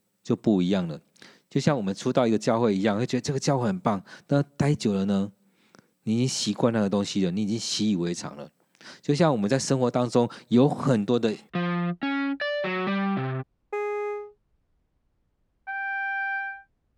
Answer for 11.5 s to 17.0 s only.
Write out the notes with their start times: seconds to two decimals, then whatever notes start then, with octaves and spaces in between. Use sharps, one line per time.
11.55 F3
12.03 C#4
12.41 D5
12.64 F#3
12.87 G3
13.17 C3
13.72 G#4
15.68 G5